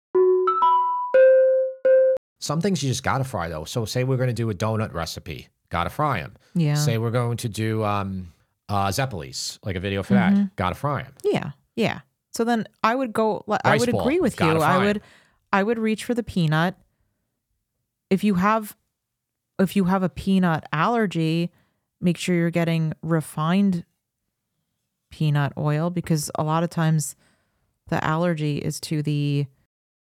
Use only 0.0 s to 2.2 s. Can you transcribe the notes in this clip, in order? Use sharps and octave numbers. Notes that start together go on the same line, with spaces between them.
F#4
E6
B5
C5
C5